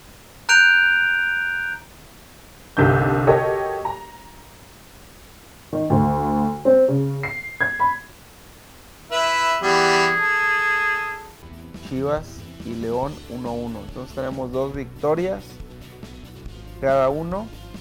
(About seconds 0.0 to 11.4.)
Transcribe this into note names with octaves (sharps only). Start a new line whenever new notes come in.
A#5 F#6 G6 D7 F7
G1 C2 D3 D#3 G6
F#4 G4 A4 A#4 C#5 D#5
A#5
D#3
D2
C4
C#3
C7
G#6
B5
E4 B4 E5
E3 G3 B3 G#4
A4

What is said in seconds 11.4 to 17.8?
Chivas y León 1-1. Entonces tenemos dos victorias cada uno